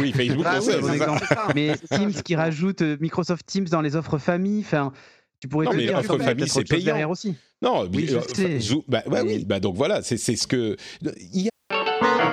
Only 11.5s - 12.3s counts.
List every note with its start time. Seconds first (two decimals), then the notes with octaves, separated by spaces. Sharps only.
11.70 G3 A4 C#5
11.86 A4 F#5
12.01 A#3 B3 C#4 A#4 C6
12.19 B1 D#3 E3 A#3 C#5 F5 F#5